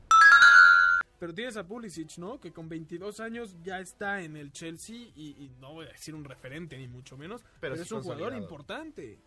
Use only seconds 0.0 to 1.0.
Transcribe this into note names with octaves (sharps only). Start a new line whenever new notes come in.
E6
G#6
F6
F#6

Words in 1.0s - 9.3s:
Pero tienes a Pulisic, ¿no? Que con 22 años ya está en el Chelsea y, y no voy a decir un referente ni mucho menos, pero, sí es un jugador importante.